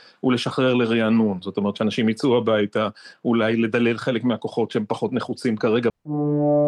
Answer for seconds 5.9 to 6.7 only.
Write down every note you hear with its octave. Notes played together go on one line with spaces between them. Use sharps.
D3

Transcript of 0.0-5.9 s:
הוא לשחרר לרענון, זאת אומרת שאנשים יצאו הביתה, אולי לדלל חלק מהכוחות שהם פחות נחוצים כרגע.